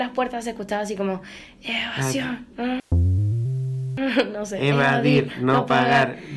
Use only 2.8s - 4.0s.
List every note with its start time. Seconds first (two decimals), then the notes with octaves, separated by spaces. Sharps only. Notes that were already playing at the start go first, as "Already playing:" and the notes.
2.92 F2
3.05 F#2
3.18 G#2
3.32 A#2
3.45 C3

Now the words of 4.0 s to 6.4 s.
no sé. Evadir, no pagar.